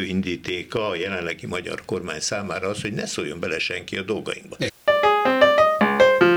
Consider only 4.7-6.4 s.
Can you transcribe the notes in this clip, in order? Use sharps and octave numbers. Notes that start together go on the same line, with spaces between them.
D5
G#4
C4
D5
D#5
C#2
C5
F3